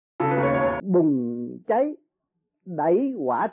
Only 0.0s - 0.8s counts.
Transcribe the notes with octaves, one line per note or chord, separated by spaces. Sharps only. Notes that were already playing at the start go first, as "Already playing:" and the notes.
C#3 A4
B4
D#2
C#5
E1 C#5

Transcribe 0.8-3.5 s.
bùng cháy, đẩy quả